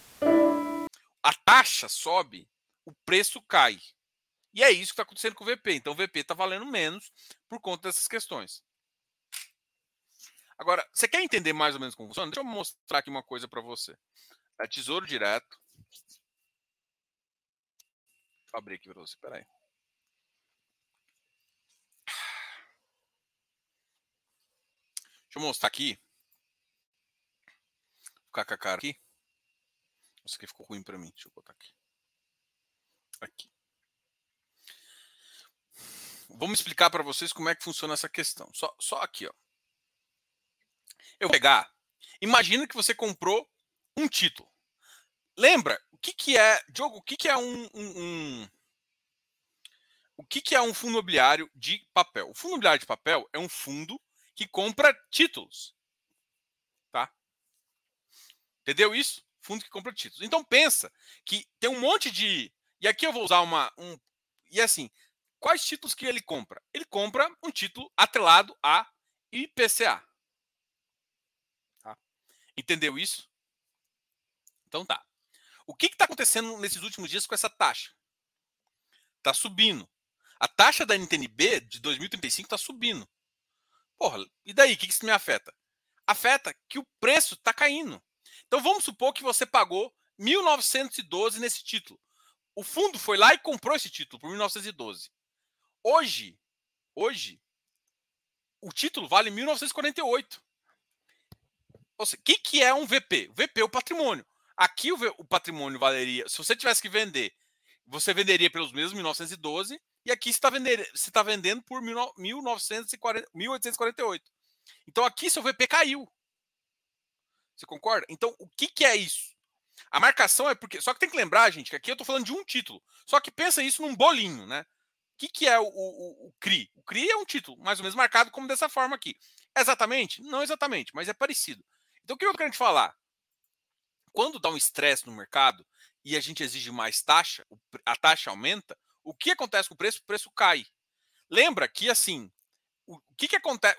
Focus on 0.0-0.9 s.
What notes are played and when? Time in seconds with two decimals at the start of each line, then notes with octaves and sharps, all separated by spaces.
0.22 D4
0.26 E4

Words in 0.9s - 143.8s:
a taxa sobe, o preço cai. E é isso que está acontecendo com o VP. Então o VP está valendo menos por conta dessas questões. Agora, você quer entender mais ou menos como funciona? Deixa eu mostrar aqui uma coisa para você. É tesouro direto. Eu abrir aqui para você, peraí. Deixa eu mostrar aqui. Vou ficar com a cara aqui. Isso aqui ficou ruim para mim. Deixa eu botar aqui. Aqui. Vamos explicar para vocês como é que funciona essa questão. Só, só aqui, ó eu pegar, imagina que você comprou um título. Lembra o que, que é, Diogo, o que, que é um, um, um o que, que é um fundo imobiliário de papel? O fundo imobiliário de papel é um fundo que compra títulos. Tá? Entendeu isso? Fundo que compra títulos. Então pensa que tem um monte de. E aqui eu vou usar uma. Um, e assim, quais títulos que ele compra? Ele compra um título atrelado a IPCA. Entendeu isso? Então tá. O que está acontecendo nesses últimos dias com essa taxa? Está subindo. A taxa da NTNB de 2035 está subindo. Porra, e daí? O que isso me afeta? Afeta que o preço está caindo. Então vamos supor que você pagou 1.912 nesse título. O fundo foi lá e comprou esse título por 1912. Hoje, hoje, o título vale 1948. O que, que é um VP? VP é o patrimônio. Aqui o, o patrimônio valeria, se você tivesse que vender, você venderia pelos mesmos 1912, e aqui você está vendendo, tá vendendo por 1940, 1848. Então aqui seu VP caiu. Você concorda? Então o que, que é isso? A marcação é porque. Só que tem que lembrar, gente, que aqui eu estou falando de um título. Só que pensa isso num bolinho, né? O que, que é o, o, o, CRI? O CRI é um título, mais ou menos marcado como dessa forma aqui. Exatamente? Não exatamente, mas é parecido. Então, o que eu quero te falar? Quando dá um estresse no mercado e a gente exige mais taxa, a taxa aumenta, o que acontece com o preço? O preço cai. Lembra que, assim, o que, que acontece?